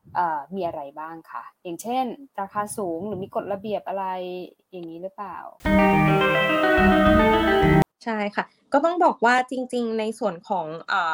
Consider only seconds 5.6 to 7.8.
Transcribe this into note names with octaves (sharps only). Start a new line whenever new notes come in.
G3 D#4
G4
D#3
G3
C5
E5
D#4
F#4
G3 E5
D#4
A3 D#4
A4
E4
G4
D#3 F#3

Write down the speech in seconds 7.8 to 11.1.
ใช่ค่ะ ก็ต้องบอกว่าจริง ๆ ในส่วนของ